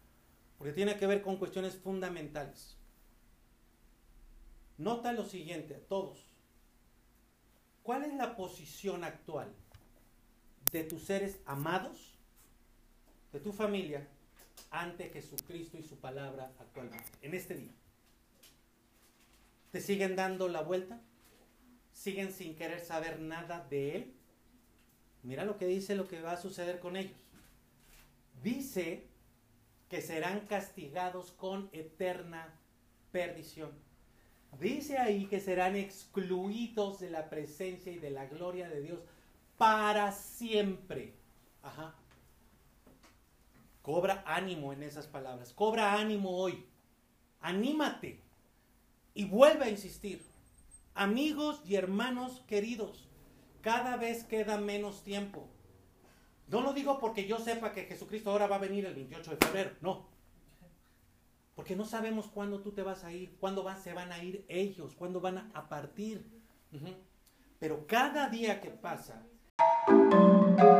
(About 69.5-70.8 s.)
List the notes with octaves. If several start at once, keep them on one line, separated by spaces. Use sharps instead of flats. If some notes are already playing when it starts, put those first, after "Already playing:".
E5 A5 A#5
A3 C#4 E4 G4
F#3 G#3 D5 C6
F3
G#4 C#5 F5 F#5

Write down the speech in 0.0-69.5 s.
Porque tiene que ver con cuestiones fundamentales. Nota lo siguiente a todos. ¿Cuál es la posición actual de tus seres amados, de tu familia, ante Jesucristo y su palabra actualmente, en este día? ¿Te siguen dando la vuelta? ¿Siguen sin querer saber nada de Él? Mira lo que dice lo que va a suceder con ellos. Dice que serán castigados con eterna perdición. Dice ahí que serán excluidos de la presencia y de la gloria de Dios para siempre. Ajá. Cobra ánimo en esas palabras. Cobra ánimo hoy. Anímate. Y vuelve a insistir. Amigos y hermanos queridos, cada vez queda menos tiempo. No lo digo porque yo sepa que Jesucristo ahora va a venir el 28 de febrero. No. Porque no sabemos cuándo tú te vas a ir, cuándo se van a ir ellos, cuándo van a, partir. Pero cada día que pasa,